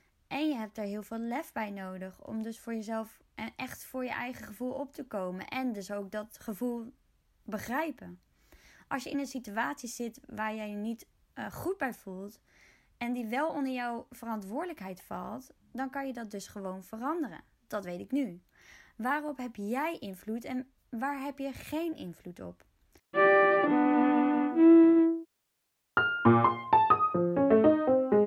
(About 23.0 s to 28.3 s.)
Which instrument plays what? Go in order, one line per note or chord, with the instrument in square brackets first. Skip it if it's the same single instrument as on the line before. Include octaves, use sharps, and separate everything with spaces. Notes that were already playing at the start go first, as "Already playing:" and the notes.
[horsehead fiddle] G4 D5
B3 D4
E4
[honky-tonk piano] F6
A#2
C6
A5
D#6
F3
C#4
A3
D#4
C4
G#3